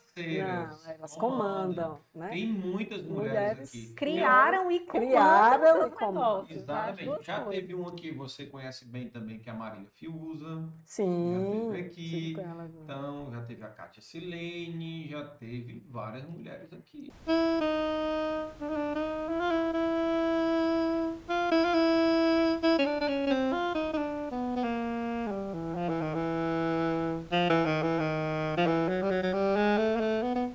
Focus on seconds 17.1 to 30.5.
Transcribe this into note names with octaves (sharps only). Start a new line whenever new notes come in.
E4
D#4
D4
D#4
D4
D#4
E4
F4
E4
E4
F4
E4
F4
E4
E4
C#4
D4
D4
C#4
C#4
C4
F4
D#4
D#4
D4
B3
B3
A#3
G#3
G3
E3
F3
E3
D#3
E3
F3
E3
D#3
E3
D#3
F3
E3
F#3
G3
F#3
F#3
G3
G#3
A3
A#3
A3
B3
B3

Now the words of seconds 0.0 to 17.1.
Não, elas comandam, né? Tem muitas mulheres, mulheres aqui. Criaram e criaram e comandam. Exatamente. Já teve uma que você conhece bem também, que é a Marília Fiuza. Sim. Já teve aqui. Então, já teve a Kátia Silene, já teve várias mulheres aqui.